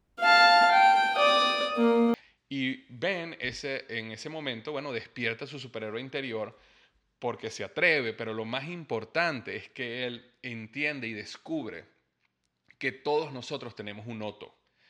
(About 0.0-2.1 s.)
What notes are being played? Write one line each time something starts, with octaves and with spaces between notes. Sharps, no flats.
F5 A5
G5
D5 D#6
A#3